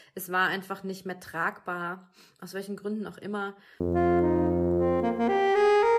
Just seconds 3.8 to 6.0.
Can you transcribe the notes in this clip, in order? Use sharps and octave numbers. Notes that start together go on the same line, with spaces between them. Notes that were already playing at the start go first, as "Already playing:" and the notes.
Already playing: F2
F4
D#4
C4
A#3
A#3
G4
G#4
A#4